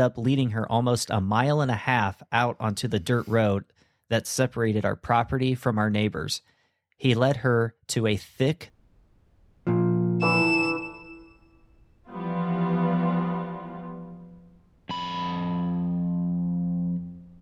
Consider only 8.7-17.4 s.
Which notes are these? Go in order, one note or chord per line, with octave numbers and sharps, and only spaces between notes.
A#2 F3
D3 E3 E7
E3 F3 G3 B3 F4
F2 B5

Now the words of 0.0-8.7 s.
up leading her almost a mile and a half out onto the dirt road that separated our property from our neighbors. He led her to a thick